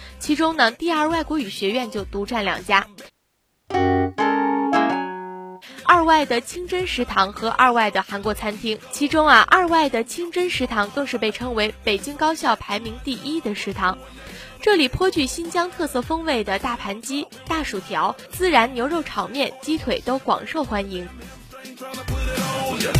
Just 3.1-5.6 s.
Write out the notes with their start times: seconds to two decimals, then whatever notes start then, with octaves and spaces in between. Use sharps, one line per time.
3.70 F#2 F#4 G4
4.18 G#3 C#4 A4 A#4
4.73 G#3 A#3 E4
4.90 F#3 G#5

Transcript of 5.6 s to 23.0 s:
二外的清真食堂和二外的韩国餐厅。其中啊，二外的清真食堂更是被称为北京高校排名第一的食堂。这里颇具新疆特色风味的大盘鸡、大薯条、孜然牛肉炒面、鸡腿都广受欢迎。